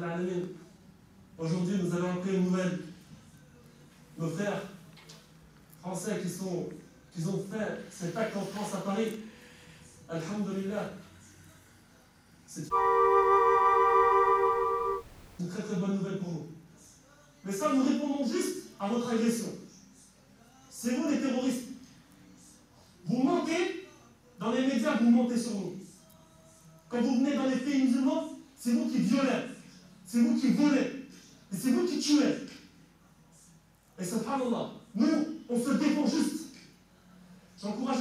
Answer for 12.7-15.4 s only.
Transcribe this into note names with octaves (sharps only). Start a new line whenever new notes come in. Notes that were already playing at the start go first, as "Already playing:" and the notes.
G4 A#4 B5 D6